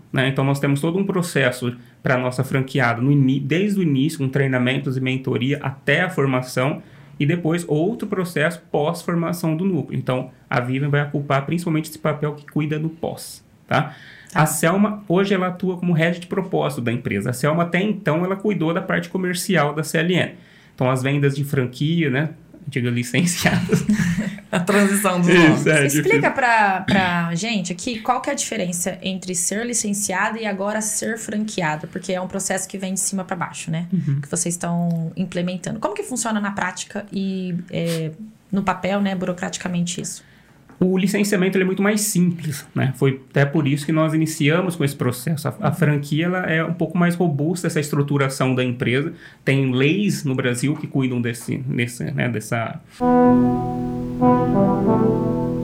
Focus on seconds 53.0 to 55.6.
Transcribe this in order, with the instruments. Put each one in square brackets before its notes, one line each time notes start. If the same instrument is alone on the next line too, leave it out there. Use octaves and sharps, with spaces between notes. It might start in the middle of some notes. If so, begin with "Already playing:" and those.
Already playing: [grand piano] E3 [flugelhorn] B3
[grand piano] B2
[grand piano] B2 E3 [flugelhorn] B3
[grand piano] E3 A3 [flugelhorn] G3
[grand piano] B2 E3 [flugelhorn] A3